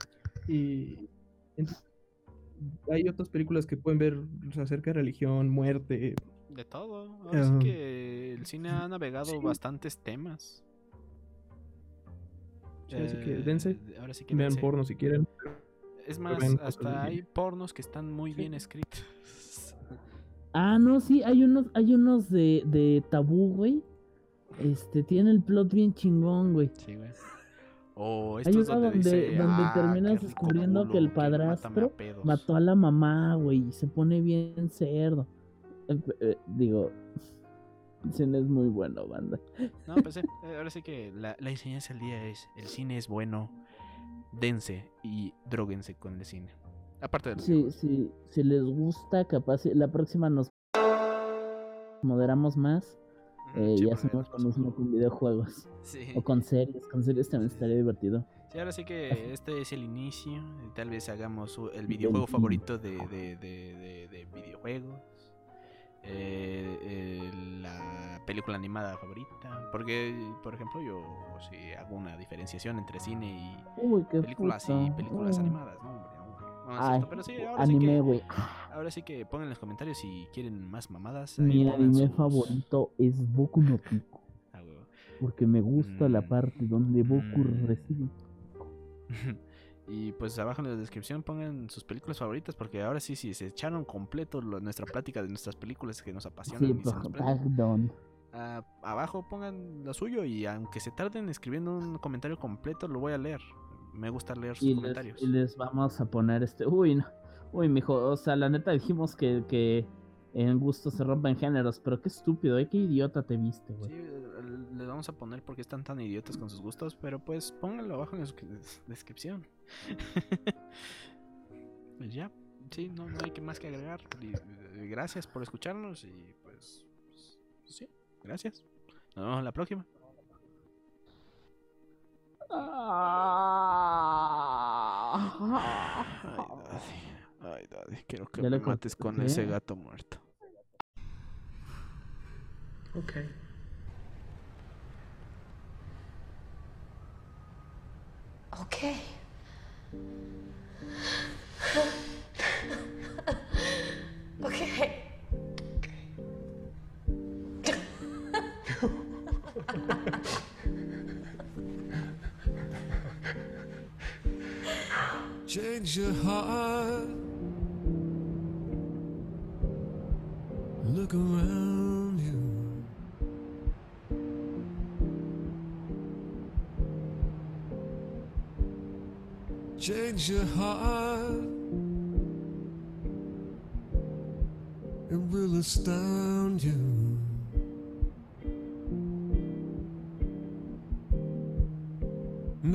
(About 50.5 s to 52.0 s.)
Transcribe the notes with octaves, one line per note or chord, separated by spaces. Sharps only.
A3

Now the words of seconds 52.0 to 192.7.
moderamos más Ujú, eh, sí, y hacemos lo mismo con videojuegos Sí. o con series. Con series también estaría divertido. Sí, ahora sí que este es el inicio. Tal vez hagamos el videojuego favorito de, de, de, de- de videojuegos. Eh, eh, la película animada favorita. Porque, por ejemplo, yo sí hago una diferenciación entre cine Uy, y películas y películas Oh. animadas, ¿no? Hombre, no, Ay, pero sí, ahora sí anime, que, güey. ahora sí que pongan en los comentarios si quieren más mamadas. Mi anime sus- favorito es Boku no Pico. Ah. Porque me gusta la Mm. parte donde Boku Mm. recibe. y pues abajo en la descripción pongan sus películas favoritas porque ahora sí, si se echaron completo lo- nuestra plática de nuestras películas que nos apasionan Sí, y se pues, nos prenden, perdón. ah, abajo pongan lo suyo y aunque se tarden escribiendo un comentario completo lo voy a leer. Me gusta leer sus Y les, comentarios. y les vamos a poner este. Uy, no. Uy, mijo. O sea, la neta dijimos que, que en gusto se rompen géneros. Pero qué estúpido, ¿eh? Qué idiota te viste, Sí, güey. eh, les vamos a poner porque están tan idiotas con sus gustos, pero pues pónganlo abajo en la descri- descripción. Pues ya, sí, no, no hay que más que agregar. Eh, gracias por escucharnos y pues, pues, sí, gracias. Nos vemos en la próxima. Ay, Daddy, ay, Daddy, quiero que Ya me mates con ese gato muerto. Ok. Okay. okay. Change your heart. Look around Change your heart. It will astound you. And